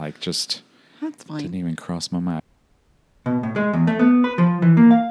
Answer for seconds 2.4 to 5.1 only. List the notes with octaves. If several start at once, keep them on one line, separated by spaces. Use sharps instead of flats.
B2
A2
G#3
E2
A3
B3
B4
F3
E3
A#3
F5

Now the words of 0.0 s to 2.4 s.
Like just That's fine. didn't even cross my mind.